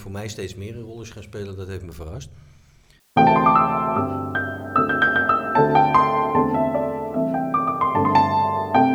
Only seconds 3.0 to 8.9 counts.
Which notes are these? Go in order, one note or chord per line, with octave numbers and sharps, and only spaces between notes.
D2 C3 E3 A3 C4 G5
A5
C6
D6
E6
G2 D3 G3 C4 E6
G6
D2 D3 A3 C4 E6
G6
G6
G6
E6
D2 D3 A3 C4 A5
G5
C6
E2 D3 A3 C4 A5
E5
D5
C2 C3 E3 A3 C4 E5
G5
D6
D6
C6
G2 D3 A3 C4 A5
C6
A5
C3 A3 G5